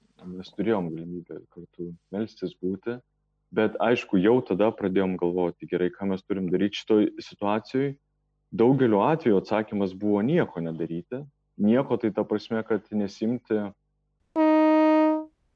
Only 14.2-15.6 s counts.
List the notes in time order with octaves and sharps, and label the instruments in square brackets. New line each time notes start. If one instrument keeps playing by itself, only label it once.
[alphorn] D#4